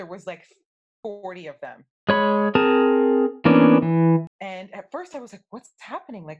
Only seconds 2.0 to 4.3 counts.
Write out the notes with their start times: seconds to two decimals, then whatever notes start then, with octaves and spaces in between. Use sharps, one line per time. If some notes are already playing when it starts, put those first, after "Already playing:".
2.09 G#3 C#5 B5
2.55 C4 G#4 A#4 A5
3.45 E3 A#3 B3 C#4 D4
3.82 E3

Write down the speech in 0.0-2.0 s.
there was like forty of them,